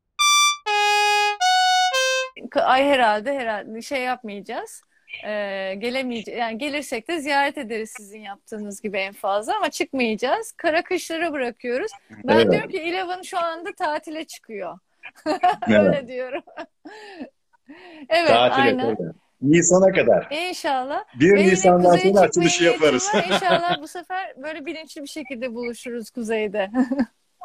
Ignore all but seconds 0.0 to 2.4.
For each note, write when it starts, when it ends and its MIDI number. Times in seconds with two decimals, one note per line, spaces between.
0.19 0.51 86
0.67 1.30 68
1.41 1.88 78
1.93 2.22 72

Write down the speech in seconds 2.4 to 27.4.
ay herhalde herhalde şey yapmayacağız. Ee, gelemeyeceğiz. Yani gelirsek de ziyaret ederiz sizin yaptığınız gibi en fazla ama çıkmayacağız. Kara kışlara bırakıyoruz. Ben Evet. diyorum ki Eleven şu anda tatile çıkıyor. Evet. Öyle diyorum. Evet, Tatile aynen. tabii. Nisan'a kadar. İnşallah. 1 Ve Nisan'dan sonra açılışı yaparız. var. İnşallah bu sefer böyle bilinçli bir şekilde buluşuruz kuzeyde.